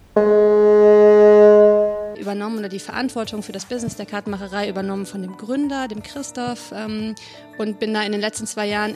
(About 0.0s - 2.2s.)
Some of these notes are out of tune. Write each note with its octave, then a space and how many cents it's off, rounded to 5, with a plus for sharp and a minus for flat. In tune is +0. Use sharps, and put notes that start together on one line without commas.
G#3 +15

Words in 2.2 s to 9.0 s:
übernommen oder die Verantwortung für das Business der Kartenmacherei übernommen von dem Gründer, dem Christoph, ähm, und bin da in den letzten zwei Jahren